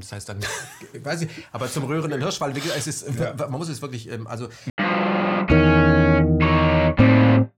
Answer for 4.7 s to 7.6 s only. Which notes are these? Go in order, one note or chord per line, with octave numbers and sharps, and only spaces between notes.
G2 F3
E2 D#3 C#4
D#4 C#5
D#2 A2 G3 C4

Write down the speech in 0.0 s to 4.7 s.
Das heißt dann, weiß ich, aber zum röhrenden Hirsch, weil es ist, Ja. man muss es wirklich, ähm, also